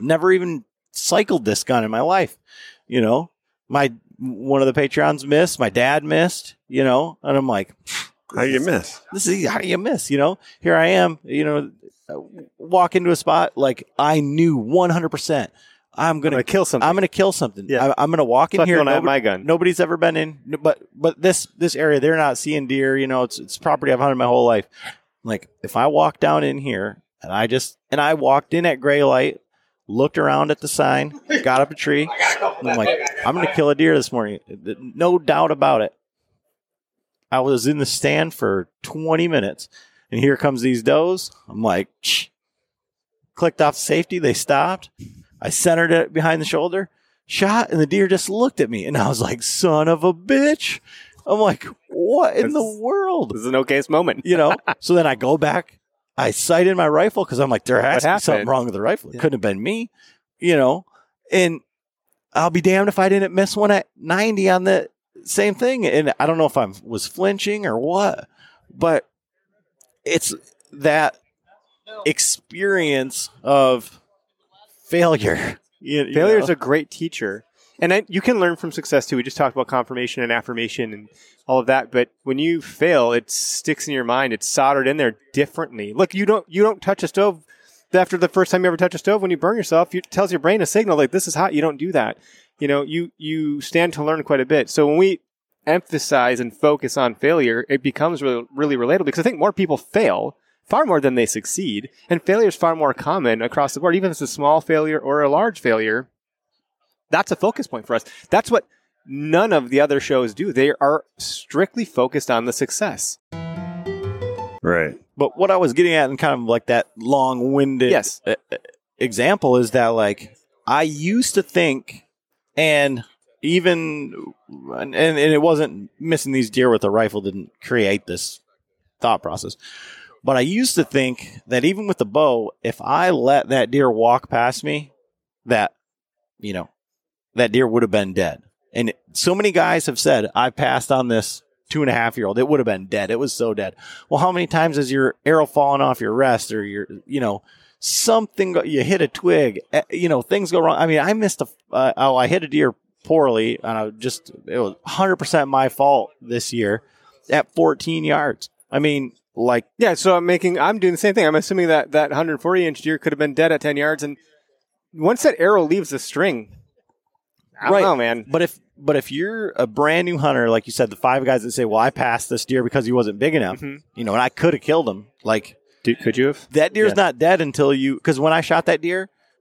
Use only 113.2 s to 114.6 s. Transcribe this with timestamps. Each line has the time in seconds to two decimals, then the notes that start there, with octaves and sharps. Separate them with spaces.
113.32 E3
113.56 F3
113.86 G4
114.03 G#2
114.21 B4
114.38 A5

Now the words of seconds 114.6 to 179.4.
Right. But what I was getting at in kind of like that long winded Yes. example is that like I used to think, and even and, and it wasn't missing these deer with a rifle didn't create this thought process. But I used to think that even with the bow, if I let that deer walk past me, that you know, that deer would have been dead. And so many guys have said, I passed on this two and a half year old. It would have been dead. It was so dead. Well, how many times has your arrow fallen off your rest or your, you know, something, you hit a twig, eh, you know, things go wrong. I mean, I missed a, uh, oh, I hit a deer poorly and I just, it was 100% my fault this year at 14 yards. I mean, like, Yeah, so I'm making, I'm doing the same thing. I'm assuming that that 140 inch deer could have been dead at 10 yards, and once that arrow leaves the string, I don't Right. know, man. But if but if you're a brand new hunter, like you said, the five guys that say, "Well, I passed this deer because he wasn't big enough," Mhm. you know, and I could have killed him. Like Dude, could you have? that deer's Yeah. not dead until you. Because when I shot that deer,